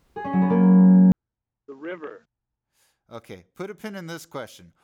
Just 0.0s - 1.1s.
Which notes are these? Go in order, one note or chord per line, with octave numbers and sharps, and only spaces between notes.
G#4
C#4
F#3
B3
A#3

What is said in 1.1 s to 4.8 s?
the river. Okay, put a pin in this question.